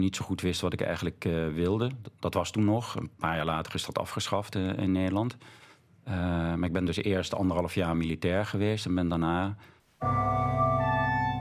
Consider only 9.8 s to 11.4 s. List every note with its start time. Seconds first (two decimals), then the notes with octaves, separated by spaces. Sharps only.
10.01 C2 G#2 B3 E5 F#5 D6
10.80 A5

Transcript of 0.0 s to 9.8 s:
niet zo goed wist wat ik eigenlijk eh, wilde. Dat, was toen nog. Een paar jaar later is dat afgeschaft eh, in Nederland. Eh, maar ik ben dus eerst anderhalf jaar militair geweest. En ben daarna